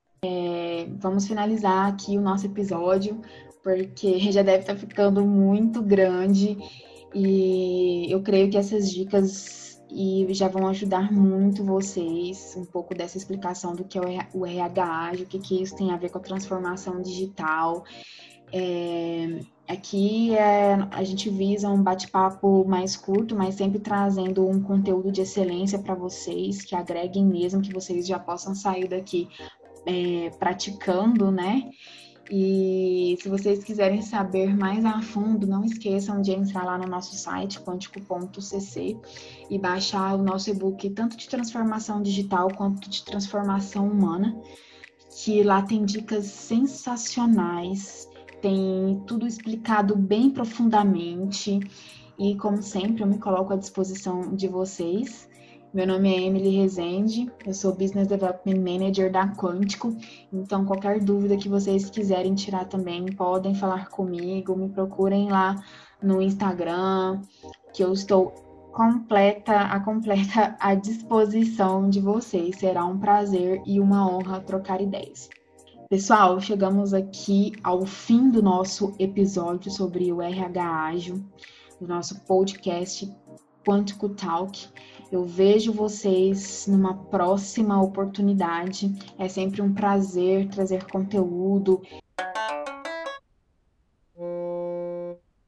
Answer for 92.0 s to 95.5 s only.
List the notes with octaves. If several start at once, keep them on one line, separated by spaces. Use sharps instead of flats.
F#3
A3
D3
C#4
E4
C#5
F3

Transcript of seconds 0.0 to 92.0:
É, vamos finalizar aqui o nosso episódio, porque já deve estar tá ficando muito grande e eu creio que essas dicas e já vão ajudar muito vocês, um pouco dessa explicação do que é o RH, o que, que isso tem a ver com a transformação digital. É, Aqui é, a gente visa um bate-papo mais curto, mas sempre trazendo um conteúdo de excelência para vocês, que agreguem mesmo, que vocês já possam sair daqui é, praticando, né? E se vocês quiserem saber mais a fundo, não esqueçam de entrar lá no nosso site, quântico.cc, e baixar o nosso e-book tanto de transformação digital quanto de transformação humana, que lá tem dicas sensacionais tem tudo explicado bem profundamente. E, como sempre, eu me coloco à disposição de vocês. Meu nome é Emily Rezende, eu sou Business Development Manager da Quântico, então qualquer dúvida que vocês quiserem tirar também, podem falar comigo, me procurem lá no Instagram, que eu estou completa, a completa à disposição de vocês. Será um prazer e uma honra trocar ideias. Pessoal, chegamos aqui ao fim do nosso episódio sobre o RH ágil, do nosso podcast Quântico Talk. Eu vejo vocês numa próxima oportunidade. É sempre um prazer trazer conteúdo